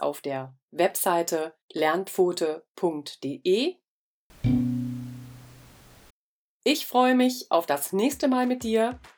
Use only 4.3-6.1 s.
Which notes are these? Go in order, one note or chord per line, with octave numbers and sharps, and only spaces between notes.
B2 B3 C#4